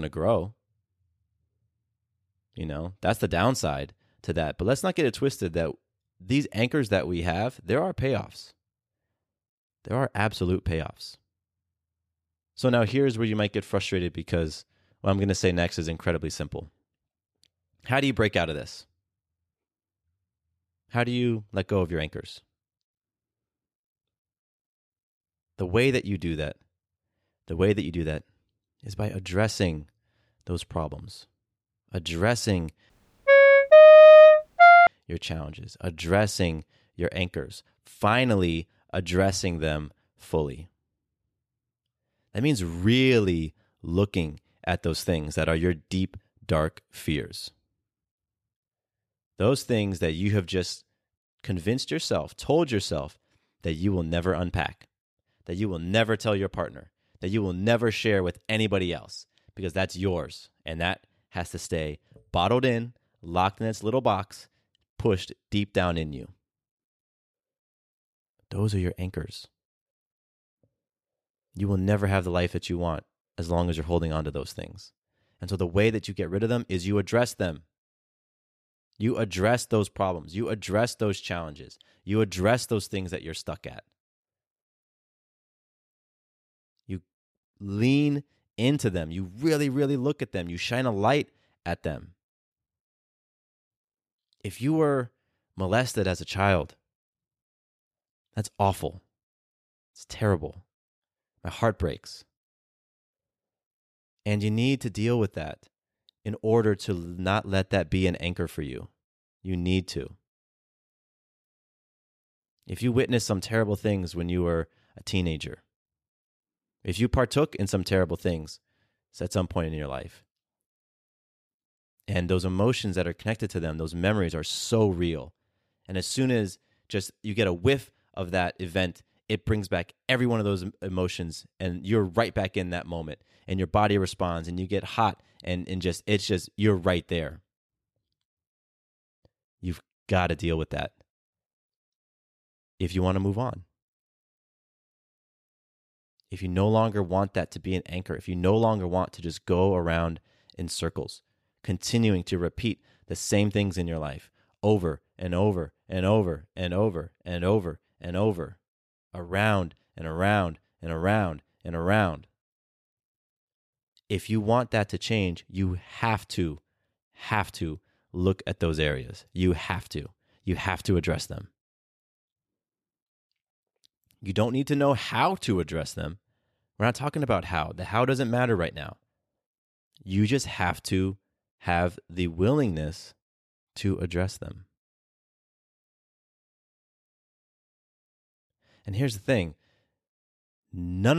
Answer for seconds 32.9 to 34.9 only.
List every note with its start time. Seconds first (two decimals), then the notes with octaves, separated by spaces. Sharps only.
33.28 C#5
33.72 D#5
34.60 F5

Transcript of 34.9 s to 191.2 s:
your challenges, addressing your anchors, finally addressing them fully. That means really looking at those things that are your deep, dark fears. Those things that you have just convinced yourself, told yourself that you will never unpack, that you will never tell your partner, that you will never share with anybody else because that's yours and that has to stay bottled in, locked in its little box, pushed deep down in you. Those are your anchors. You will never have the life that you want as long as you're holding on to those things. And so the way that you get rid of them is you address them. You address those problems. You address those challenges. You address those things that you're stuck at. You lean into them. You really, really look at them. You shine a light at them. If you were molested as a child, that's awful. It's terrible. My heart breaks. And you need to deal with that in order to not let that be an anchor for you. You need to. If you witnessed some terrible things when you were a teenager, if you partook in some terrible things at some point in your life, and those emotions that are connected to them, those memories are so real. And as soon as just you get a whiff of that event it brings back every one of those emotions and you're right back in that moment and your body responds and you get hot and, and just it's just you're right there. You've got to deal with that. If you want to move on. If you no longer want that to be an anchor if you no longer want to just go around in circles continuing to repeat the same things in your life over and over and over and over and over and over, around and around and around and around. If you want that to change, you have to, have to look at those areas. You have to. You have to address them. You don't need to know how to address them. We're not talking about how. The how doesn't matter right now. You just have to have the willingness to address them. And here's the thing none